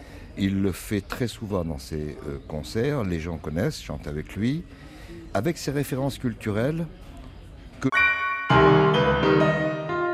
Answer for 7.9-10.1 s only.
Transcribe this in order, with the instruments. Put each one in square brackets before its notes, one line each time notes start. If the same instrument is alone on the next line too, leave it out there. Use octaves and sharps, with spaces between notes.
[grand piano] C#6 F#6 A#6 D7
C2 D#3 G#5 C6 F6 F#7
C#2 B4 G7
D#3 G3
D#5
F4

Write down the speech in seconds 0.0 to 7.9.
Il le fait très souvent dans ses concerts. Les gens connaissent, chantent avec lui, avec ses références culturelles que